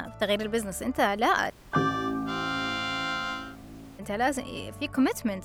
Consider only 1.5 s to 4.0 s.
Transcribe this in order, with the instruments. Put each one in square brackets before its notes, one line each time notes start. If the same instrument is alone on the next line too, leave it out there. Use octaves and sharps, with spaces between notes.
[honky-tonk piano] A1 D6 G6 [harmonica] D5
[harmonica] C4 F5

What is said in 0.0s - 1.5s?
في تغيير ال business. أنت لا